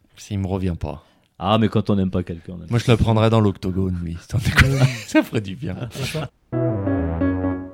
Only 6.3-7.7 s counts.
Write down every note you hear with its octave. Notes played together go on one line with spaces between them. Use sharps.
B2 E4
A2
G2
C#4
E2
F#2 C#4
C#4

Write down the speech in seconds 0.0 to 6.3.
s'il me revient pas. Ah, mais quand on n'aime pas quelqu'un. Moi, je le prendrais dans l'octogone, lui. ça ferait du bien. ça.